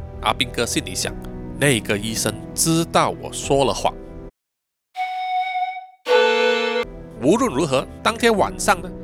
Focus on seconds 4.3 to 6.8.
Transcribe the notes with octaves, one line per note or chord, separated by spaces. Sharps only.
F#5
A#3 A4 B4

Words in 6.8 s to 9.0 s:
无论如何，当天晚上呢，